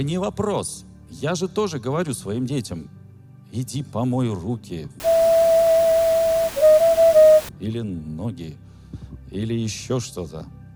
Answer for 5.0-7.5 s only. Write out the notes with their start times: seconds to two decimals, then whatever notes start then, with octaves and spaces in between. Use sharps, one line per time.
5.04 E5
6.56 C#5
6.61 D#5
6.79 E5
6.96 E5
7.13 D#5